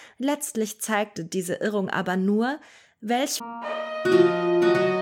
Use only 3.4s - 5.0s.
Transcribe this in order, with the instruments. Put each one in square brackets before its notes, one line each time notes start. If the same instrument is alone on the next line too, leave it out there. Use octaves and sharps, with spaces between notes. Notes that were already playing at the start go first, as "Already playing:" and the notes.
Already playing: [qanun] A#3
[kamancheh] D#5
[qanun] F#4
F3 F4
[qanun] F#3 F#4 [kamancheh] D#5
[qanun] F#3 F#4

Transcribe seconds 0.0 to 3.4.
Letztlich zeigte diese Irrung aber nur, welch